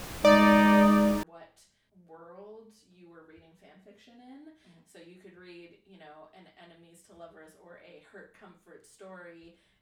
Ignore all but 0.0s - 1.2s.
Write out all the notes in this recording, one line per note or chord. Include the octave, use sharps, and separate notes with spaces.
G#3 D#4 D5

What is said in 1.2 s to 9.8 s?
what world you were reading fan fiction in. So you could read you know an enemies to lovers or a hurt comfort story